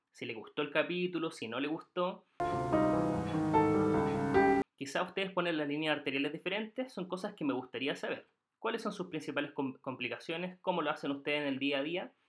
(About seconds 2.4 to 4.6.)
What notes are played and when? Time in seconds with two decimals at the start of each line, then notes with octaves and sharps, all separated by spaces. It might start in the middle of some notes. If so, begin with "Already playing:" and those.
Already playing: D2 F4
2.52 C3
2.72 G3 D#4
2.93 E3
3.12 G#2
3.33 D#3
3.54 G#2 A4
3.74 G3
3.94 C#2
4.14 C#3
4.34 C#2 G4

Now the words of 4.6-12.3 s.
Quizá ustedes ponen las líneas arteriales diferentes, son cosas que me gustaría saber. ¿Cuáles son sus principales complicaciones? ¿Cómo lo hacen ustedes en el día a día?